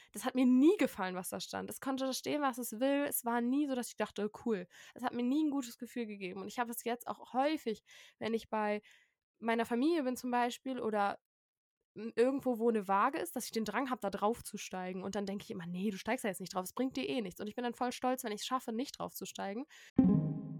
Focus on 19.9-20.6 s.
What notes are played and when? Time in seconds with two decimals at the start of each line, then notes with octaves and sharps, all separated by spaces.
19.99 C4
20.04 F#3
20.09 G#3
20.14 D#3